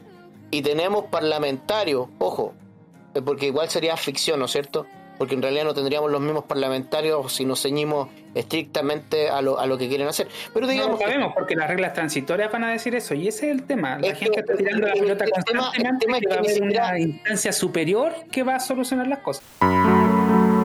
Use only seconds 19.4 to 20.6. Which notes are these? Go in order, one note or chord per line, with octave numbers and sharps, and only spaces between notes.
F#2 B5
F#3 A3
F#2
F#3 A3